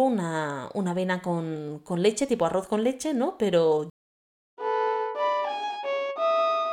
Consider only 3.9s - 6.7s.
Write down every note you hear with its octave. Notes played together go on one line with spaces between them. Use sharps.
A4 B4
D5 B5
G#5
C#5
E5 D#6